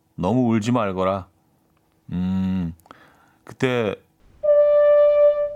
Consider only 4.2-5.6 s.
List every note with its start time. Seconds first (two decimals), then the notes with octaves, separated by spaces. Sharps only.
4.45 D5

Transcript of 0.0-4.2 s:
너무 울지 말거라. 음, 그때